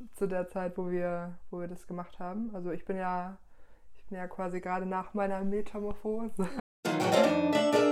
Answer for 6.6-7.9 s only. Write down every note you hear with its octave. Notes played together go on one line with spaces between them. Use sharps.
D#3 E3 F#3 F4
E2 A2 D#3 F#3 F#4 G5
A3 A#3 C4 C#4 F4 D#5
F2 D#3 D4 D#5
A3 D4 E5
D4 G#4 A#4 D5 E5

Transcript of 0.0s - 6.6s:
Zu der Zeit, wo wir, wo wir das gemacht haben. Also ich bin ja ich bin ja quasi gerade nach meiner Metamorphose.